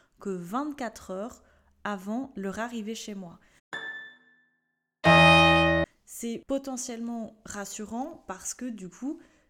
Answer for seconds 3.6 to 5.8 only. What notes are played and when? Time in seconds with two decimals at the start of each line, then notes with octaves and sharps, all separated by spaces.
3.73 A6
5.05 E2 D#5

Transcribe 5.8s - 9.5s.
C'est potentiellement rassurant parce que du coup,